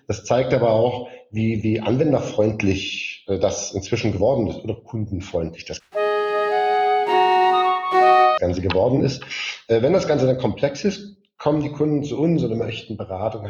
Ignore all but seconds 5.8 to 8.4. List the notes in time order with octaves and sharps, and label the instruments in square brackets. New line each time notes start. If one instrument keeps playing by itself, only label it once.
[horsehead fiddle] G#4 [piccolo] D#5
[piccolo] F#5
[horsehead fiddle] F#4 [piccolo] A#5
[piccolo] D#6
C#6
C#6
[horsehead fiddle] F#4
[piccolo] D#5